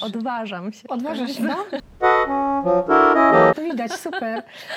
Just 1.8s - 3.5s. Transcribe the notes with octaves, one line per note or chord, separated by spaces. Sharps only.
F#4 A4 B4 D#5 F#5
C#4
F3 F#3
D4 E4 F#4 A4 A#4
C#4 E4 D#5
E3 F#3 A#3 G4 A4 D#5